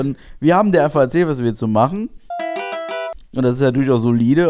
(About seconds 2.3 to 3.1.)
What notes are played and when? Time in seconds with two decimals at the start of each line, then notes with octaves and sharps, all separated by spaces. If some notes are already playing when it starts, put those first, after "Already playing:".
Already playing: F5
2.39 E4
2.56 G4 B4
2.72 E4 E5
2.89 G4 B4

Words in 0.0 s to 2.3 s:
Und wir haben dir einfach erzählt, was wir jetzt so machen.